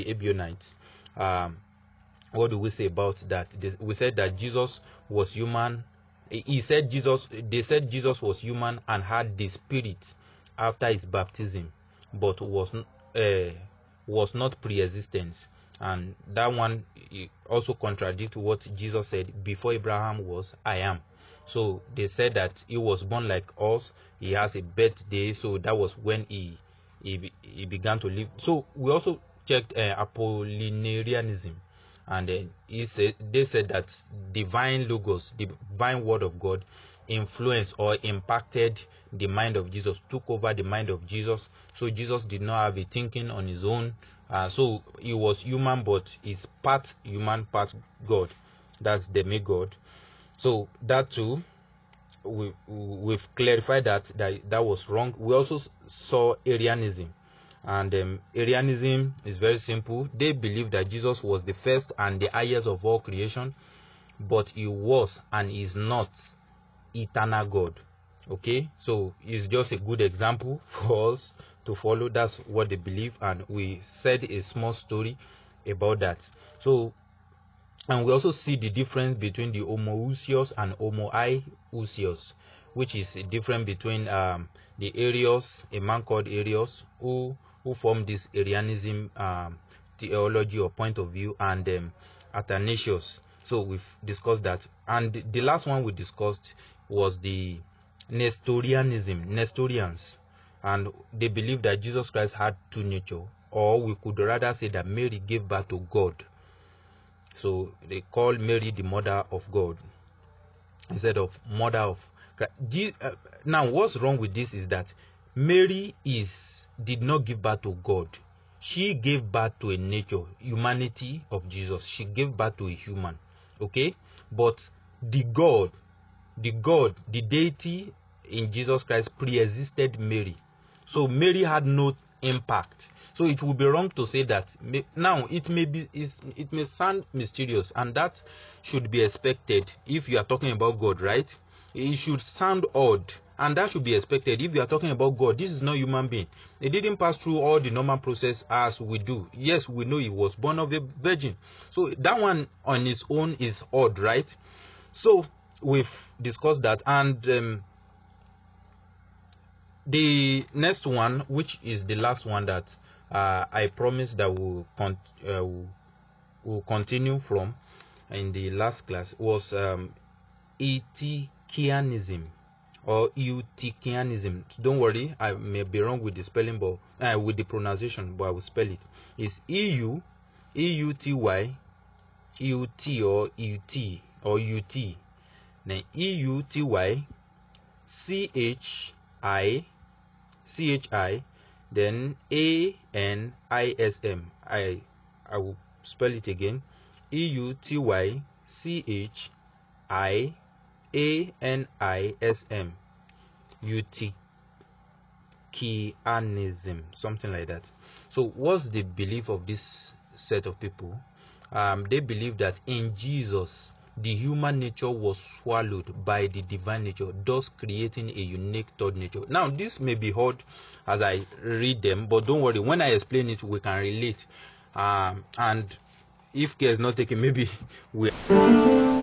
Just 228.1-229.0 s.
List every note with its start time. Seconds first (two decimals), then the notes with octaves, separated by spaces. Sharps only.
228.29 D3 G3 A3 D4
228.46 A#3
228.65 C4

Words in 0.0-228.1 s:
ebionites um, what do we say about that? We said that jesus was human. He said jesus they said jesus was human and had the spirit after his baptism but was uh, was not pre-existence and that one also contradicts what jesus said before abraham was i am. So they said that he was born like us he has a birthday so that was when he he, he began to live. So we also checked uh, apollinarianism. And he said they said that divine logos divine word of god influenced or impacted the mind of jesus took over the mind of jesus. So jesus did not have a thinking on his own. Uh, so he was human but he's part human part god. That's the me god. So that too we we've clarified that that that was wrong. We also saw arianism. And um, Arianism is very simple. They believe that Jesus was the first and the highest of all creation, but he was and is not eternal God. Okay, so it's just a good example for us to follow. That's what they believe, and we said a small story about that. So, and we also see the difference between the homoousios and homoiousios, which is a difference between um, the Arius, a man called Arius, who who formed this Arianism um, theology or point of view, and um, Athanasius. So we've discussed that. And the last one we discussed was the Nestorianism, Nestorians. And they believe that Jesus Christ had two nature, or we could rather say that Mary gave birth to God. So they call Mary the mother of God instead of mother of Christ. Uh, now, what's wrong with this is that Mary is did not give birth to God. She gave birth to a nature, humanity of Jesus. She gave birth to a human. Okay? But the God, the God, the deity in Jesus Christ pre-existed Mary. So Mary had no impact. So it would be wrong to say that now it may be it may sound mysterious and that should be expected if you are talking about God, right? It should sound odd and that should be expected if you are talking about god this is not human being he didn't pass through all the normal process as we do yes we know he was born of a virgin so that one on its own is odd right so we've discussed that and um, the next one which is the last one that uh, I promise that we'll, con- uh, we'll, continue from in the last class was um, Eutychianism or Eutychianism. Don't worry, I may be wrong with the spelling, but uh, with the pronunciation, but I will spell it. It's E U E U T Y E U T or U T or U T. Then E U T Y C H I C H I then A N I S M. I I will spell it again. E-U-T-Y, C-H-I, A-N-I-S-M. U-T. Eutychianism, something like that. So, what's the belief of this set of people? Um, they believe that in Jesus, the human nature was swallowed by the divine nature, thus creating a unique third nature. Now, this may be hard as I read them, but don't worry, when I explain it, we can relate. Um, and if care is not taken, maybe we